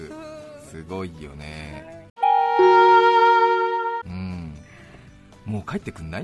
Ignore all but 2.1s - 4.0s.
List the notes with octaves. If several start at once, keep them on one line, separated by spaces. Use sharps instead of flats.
A#4 G5 G#5
F#4 F6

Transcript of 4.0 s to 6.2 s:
うん。もう帰ってくんない？